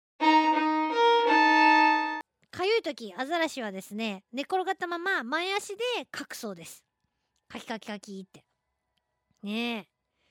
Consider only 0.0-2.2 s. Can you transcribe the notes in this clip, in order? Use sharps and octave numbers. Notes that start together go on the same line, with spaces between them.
D#4 A#5
D#4
A#4
D#4 A5